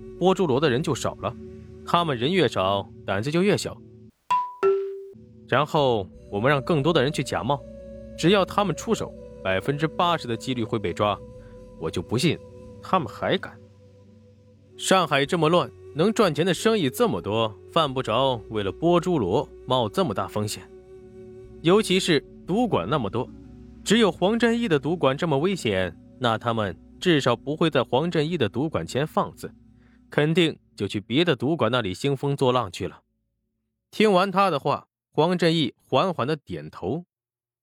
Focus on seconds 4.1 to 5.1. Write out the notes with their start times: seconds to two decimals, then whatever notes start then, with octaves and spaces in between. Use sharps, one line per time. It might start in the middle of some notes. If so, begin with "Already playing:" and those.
4.31 B5
4.63 G4